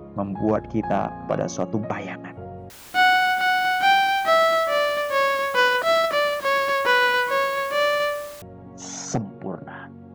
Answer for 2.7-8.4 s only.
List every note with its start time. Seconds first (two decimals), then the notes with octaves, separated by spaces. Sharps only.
2.95 F#5
3.38 F#5
3.82 G5
4.25 E5
4.69 D5
5.12 C#5
5.55 B4
5.84 E5
6.13 D5
6.42 C#5
6.86 B4
7.29 C#5
7.72 D5